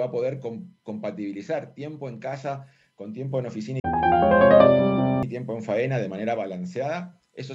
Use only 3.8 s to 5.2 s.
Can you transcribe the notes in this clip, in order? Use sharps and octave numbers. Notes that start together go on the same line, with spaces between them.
E2 G5
G#5
F3 G5
F5
G#3 C#5
C5
C3 C#5
D#5
C3 D5
G3
C3